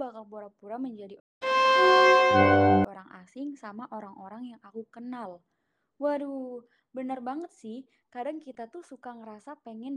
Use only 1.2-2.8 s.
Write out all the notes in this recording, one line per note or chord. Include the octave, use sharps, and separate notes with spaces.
C5
F#4
G2 F#5